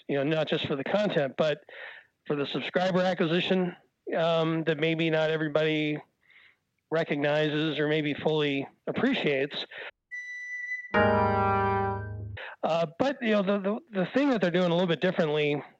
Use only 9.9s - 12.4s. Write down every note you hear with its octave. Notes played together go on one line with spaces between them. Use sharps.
B6
D#2 G#2 G3 G#3 A#4 G6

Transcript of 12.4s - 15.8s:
Uh, but you know, the, the the thing that they're doing a little bit differently